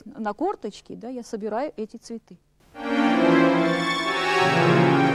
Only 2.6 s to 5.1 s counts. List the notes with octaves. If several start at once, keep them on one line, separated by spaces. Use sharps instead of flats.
A#3 C#4 D4 G5
E3 F3 E4 C5
C#6 A6
F#4 G4 C#5 G#5 A#5 E6
A#2 C#3 E3 F3
G5